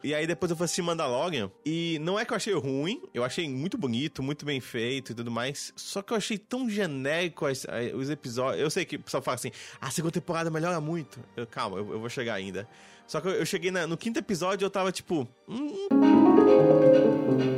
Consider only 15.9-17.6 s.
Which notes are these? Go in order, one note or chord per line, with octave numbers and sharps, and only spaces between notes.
G#3 C#4
D#4
A2 E4
F#4
A3 G#4
C5
D#3 C5
C#5
C#3 C5
A3
C3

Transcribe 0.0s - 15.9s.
E aí depois eu fui assistir Mandalorian. E não é que eu achei ruim, eu achei muito bonito, muito bem feito e tudo mais. Só que eu achei tão genérico as- a- os episódios. Eu sei que o pessoal fala assim, a segunda temporada melhora muito. Eu, calma, eu, eu vou chegar ainda. Só que eu, eu cheguei na- no quinto episódio e eu tava tipo, hum, não